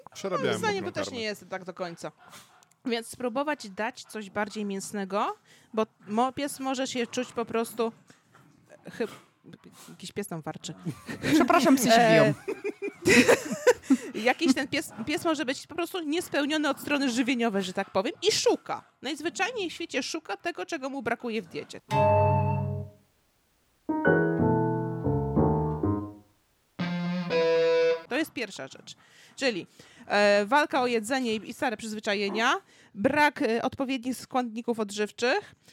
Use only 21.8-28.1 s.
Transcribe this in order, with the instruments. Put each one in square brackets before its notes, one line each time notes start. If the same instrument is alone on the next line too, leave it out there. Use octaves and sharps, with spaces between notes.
[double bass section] G2 C#3 [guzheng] G#3 [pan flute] A5
[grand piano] D#4
E3 F#4 G#4 A#4 C#5 F#6
B2 E3 A3
C#2 A4
D#2 D#3 A3 F#4
G#2
[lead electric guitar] F3
B4 E5